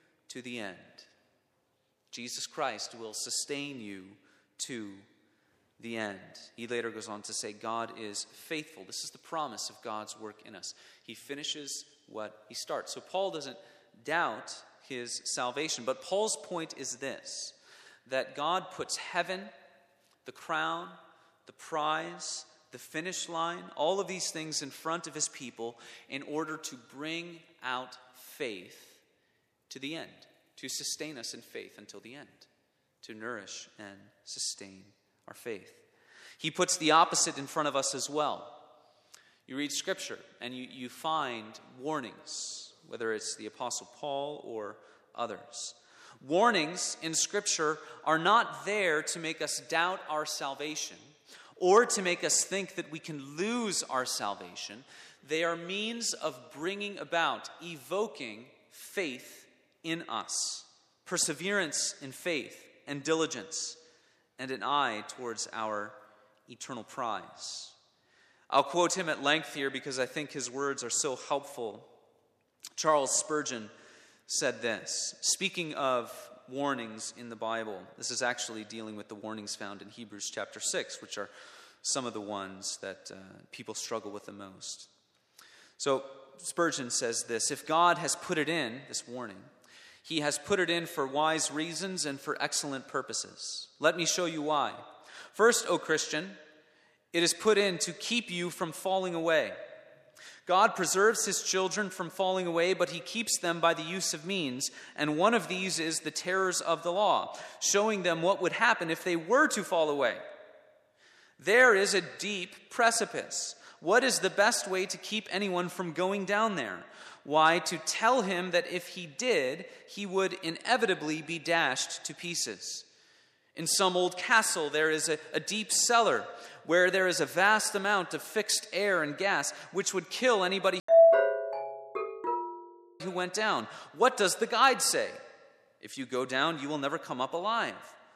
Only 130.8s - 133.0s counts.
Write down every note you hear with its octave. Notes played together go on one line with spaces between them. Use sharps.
E5
G4 G#4 C5 C#5 F5 B5
G#5
G4 A4
F4 A#4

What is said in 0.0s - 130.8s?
to the end. Jesus Christ will sustain you to the end. He later goes on to say, God is faithful. This is the promise of God's work in us. He finishes what he starts. So Paul doesn't doubt his salvation. But Paul's point is this that God puts heaven, the crown, the prize, the finish line, all of these things in front of his people in order to bring out faith to the end, to sustain us in faith until the end, to nourish and sustain our faith. He puts the opposite in front of us as well. You read Scripture and you, you find warnings, whether it's the Apostle Paul or others. Warnings in Scripture are not there to make us doubt our salvation or to make us think that we can lose our salvation. They are means of bringing about, evoking faith in us, perseverance in faith and diligence, and an eye towards our eternal prize. I'll quote him at length here because I think his words are so helpful. Charles Spurgeon said this, speaking of warnings in the Bible. This is actually dealing with the warnings found in Hebrews chapter 6, which are some of the ones that uh, people struggle with the most. So Spurgeon says this If God has put it in, this warning, he has put it in for wise reasons and for excellent purposes. Let me show you why. First, O Christian, it is put in to keep you from falling away. God preserves his children from falling away, but he keeps them by the use of means, and one of these is the terrors of the law, showing them what would happen if they were to fall away. There is a deep precipice. What is the best way to keep anyone from going down there? Why, to tell him that if he did, he would inevitably be dashed to pieces. In some old castle, there is a, a deep cellar where there is a vast amount of fixed air and gas which would kill anybody